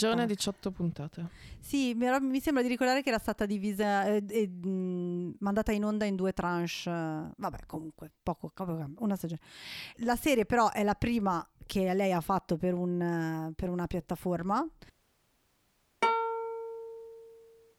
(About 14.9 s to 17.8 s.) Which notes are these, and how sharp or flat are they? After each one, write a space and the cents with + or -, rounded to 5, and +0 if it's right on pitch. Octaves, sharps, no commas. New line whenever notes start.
A#4 -40